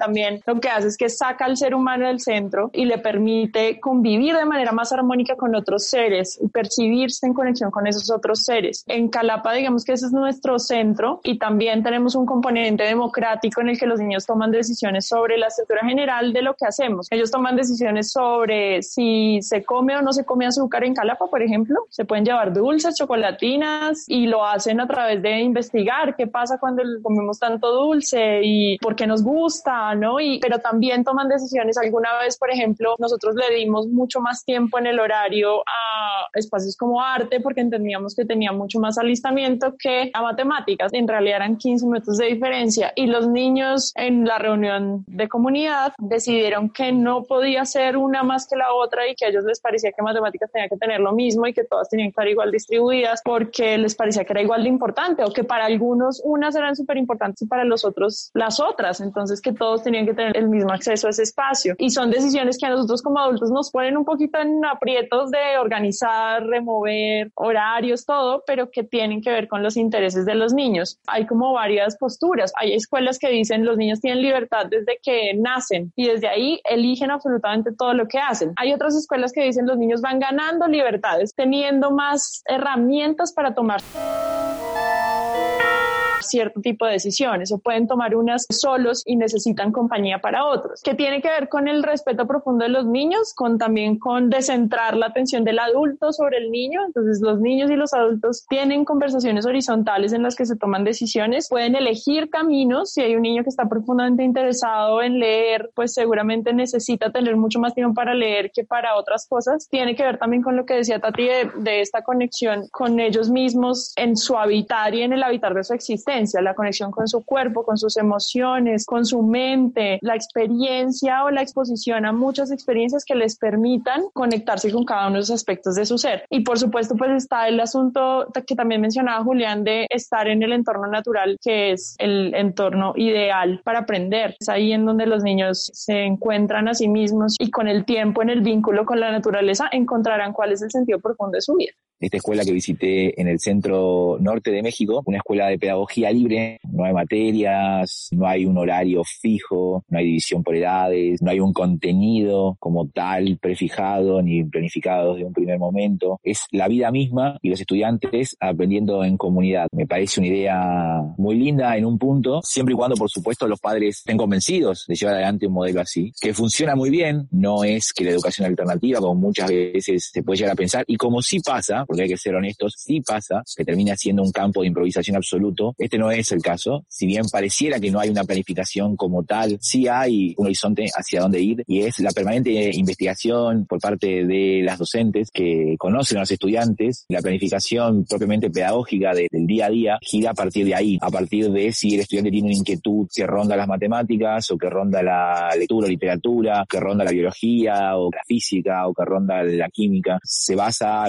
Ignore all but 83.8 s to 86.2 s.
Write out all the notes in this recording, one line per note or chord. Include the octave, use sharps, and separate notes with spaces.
C#4 D#4 E5
A#3 E5 B5
A5
E4 B4 D5 F5
A#4 G#5 C#6 E6